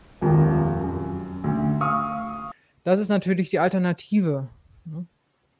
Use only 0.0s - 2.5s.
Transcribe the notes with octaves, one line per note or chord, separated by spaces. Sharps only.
D#1 G#1 F2
F#2
D2
F5 C#6 D#6 F6